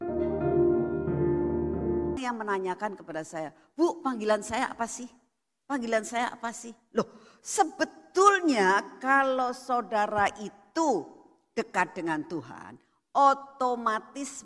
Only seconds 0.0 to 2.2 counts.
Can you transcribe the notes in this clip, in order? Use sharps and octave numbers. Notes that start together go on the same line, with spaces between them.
F4
D#2 D#4
G4
D3 F3 F4
D#2
D3 F3
D#2
D3 F3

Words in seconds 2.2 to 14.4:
yang menanyakan kepada saya, Bu panggilan saya apa sih? Panggilan saya apa sih? Loh, sebetulnya kalau saudara itu dekat dengan Tuhan, otomatis